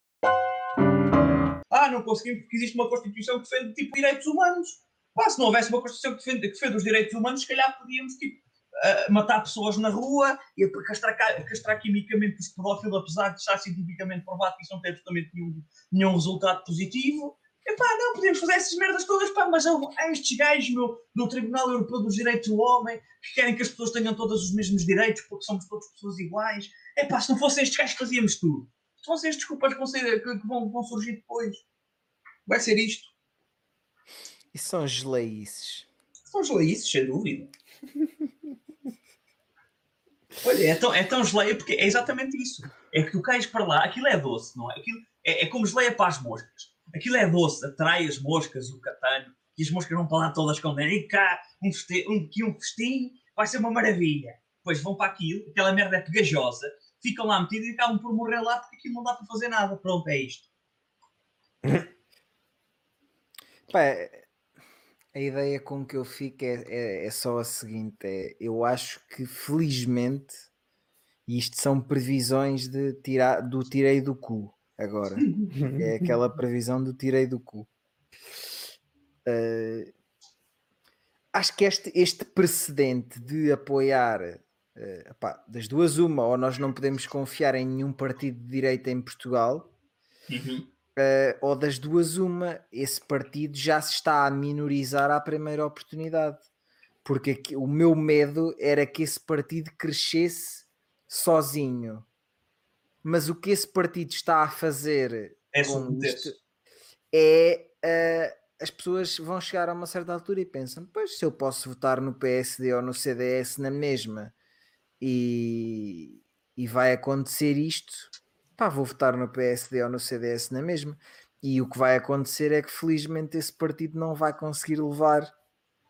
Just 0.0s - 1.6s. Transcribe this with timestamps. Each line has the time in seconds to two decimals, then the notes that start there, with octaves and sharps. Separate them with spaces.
0.23 C5 F#5 C6 F#6
0.77 G2 C#3 G3 D4
1.12 G#1 E2 C#3 C#4 D5 C6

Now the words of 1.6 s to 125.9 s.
Ah, não conseguimos porque existe uma Constituição que defende tipo direitos humanos. Pá, se não houvesse uma Constituição que defende, que defende os direitos humanos, se calhar podíamos tipo, ah, matar pessoas na rua e castrar, ca- castrar quimicamente os pedófilos, apesar de estar cientificamente provado que isso não tem absolutamente nenhum, nenhum resultado positivo. Epá, não, podemos fazer essas merdas todas, pá, mas há, estes gajos, meu, do Tribunal Europeu dos Direitos do Homem, que querem que as pessoas tenham todos os mesmos direitos, porque somos todas pessoas iguais. Epá, se não fossem estes gajos fazíamos tudo. Se vão ser estes culpas que vão, vão, surgir depois. Vai ser isto. E são geleices. São geleices, sem dúvida. Olha, é tão, é tão geleia porque é exatamente isso. É que tu cais para lá, aquilo é doce, não é? Aquilo é, é como geleia para as moscas. Aquilo é doce, atrai as moscas e o catano, e as moscas vão para lá todas com e cá, um festim, um, aqui um festim, vai ser uma maravilha. Depois vão para aquilo, aquela merda é pegajosa, ficam lá metidos e acabam por morrer lá porque aquilo não dá para fazer nada. Pronto, é isto. Pá, a ideia com que eu fico é, é, é só a seguinte: é, eu acho que felizmente, isto são previsões de tirar, do tirei do cu agora. é aquela previsão do tirei do cu. Uh, acho que este, este precedente de apoiar uh, pá, das duas, uma, ou nós não podemos confiar em nenhum partido de direita em Portugal, Uhum. uh, ou das duas, uma, esse partido já se está a minorizar à primeira oportunidade. Porque aqui- o meu medo era que esse partido crescesse sozinho. Mas o que esse partido está a fazer É isto é uh, as pessoas vão chegar a uma certa altura e pensam: pois se eu posso votar no PSD ou no CDS na mesma e, e vai acontecer isto, pá, vou votar no PSD ou no CDS na mesma. E o que vai acontecer é que felizmente esse partido não vai conseguir levar